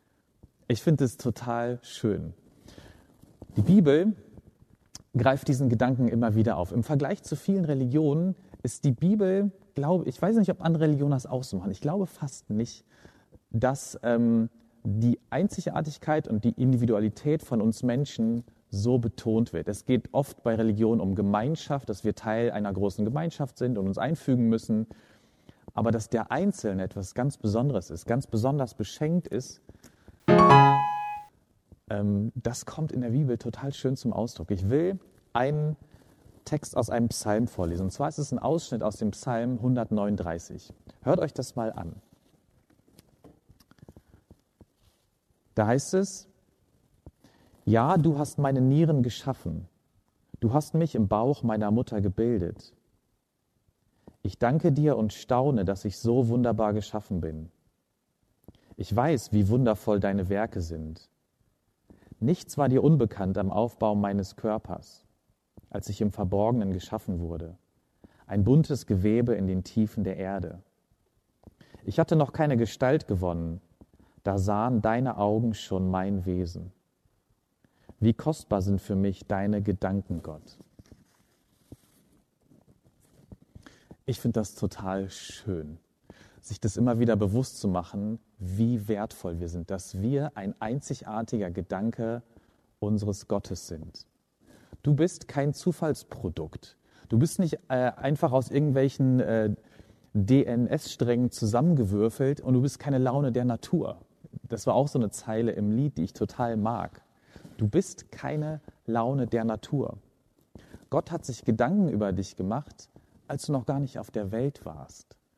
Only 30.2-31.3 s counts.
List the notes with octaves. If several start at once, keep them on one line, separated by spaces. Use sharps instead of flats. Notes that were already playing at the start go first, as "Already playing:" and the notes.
F3 G#3
C#6
C#3 G#5 B5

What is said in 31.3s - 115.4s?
ähm, das kommt in der Bibel total schön zum Ausdruck. Ich will einen Text aus einem Psalm vorlesen. Und zwar ist es ein Ausschnitt aus dem Psalm 139. Hört euch das mal an. Da heißt es, ja, du hast meine Nieren geschaffen. Du hast mich im Bauch meiner Mutter gebildet. Ich danke dir und staune, dass ich so wunderbar geschaffen bin. Ich weiß, wie wundervoll deine Werke sind. Nichts war dir unbekannt am Aufbau meines Körpers als ich im Verborgenen geschaffen wurde, ein buntes Gewebe in den Tiefen der Erde. Ich hatte noch keine Gestalt gewonnen, da sahen deine Augen schon mein Wesen. Wie kostbar sind für mich deine Gedanken, Gott. Ich finde das total schön, sich das immer wieder bewusst zu machen, wie wertvoll wir sind, dass wir ein einzigartiger Gedanke unseres Gottes sind. Du bist kein Zufallsprodukt. Du bist nicht äh, einfach aus irgendwelchen äh, DNS-Strängen zusammengewürfelt und du bist keine Laune der Natur. Das war auch so eine Zeile im Lied, die ich total mag. Du bist keine Laune der Natur. Gott hat sich Gedanken über dich gemacht, als du noch gar nicht auf der Welt warst